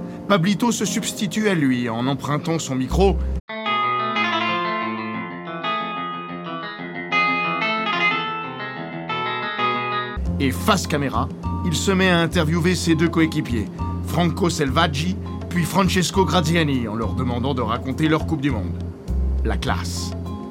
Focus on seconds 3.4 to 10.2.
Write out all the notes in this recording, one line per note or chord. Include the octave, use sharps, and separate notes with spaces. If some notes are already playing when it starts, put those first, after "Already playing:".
A3
B2 G#4
B2
A3
A2 G#4
F4
A2 E4
F4
F3
A3
A2
A2
F2
F2
E3
A3 G#4
F2
F2
F2
F2
E3
G#3
F2
F2
F2 G#4
F2
E3
A3 A4
F2
G#4
F2 F4
G#4
E2 A4
E2
C3
G#3
E2
E2
B2 A4
G#3
G#3
B2 G#4
B2
G#3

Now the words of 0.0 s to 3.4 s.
Pablito se substitue à lui en empruntant son micro